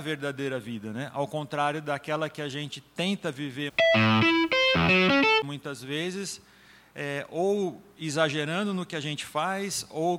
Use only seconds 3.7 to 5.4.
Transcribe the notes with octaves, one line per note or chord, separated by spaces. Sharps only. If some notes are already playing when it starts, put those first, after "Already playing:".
E5
A2
E4
C5
E2
F#3
C#4
A4